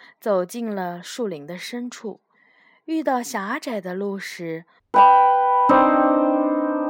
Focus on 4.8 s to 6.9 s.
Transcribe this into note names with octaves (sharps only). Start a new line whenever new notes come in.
B4 G5 B5
C4 D4 D#4 C5